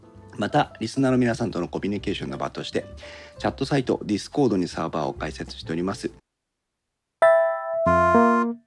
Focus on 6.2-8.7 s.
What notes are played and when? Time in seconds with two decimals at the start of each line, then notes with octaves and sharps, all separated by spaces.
7.22 E5 G5 B5 A6
7.86 F2 F4
8.15 A#3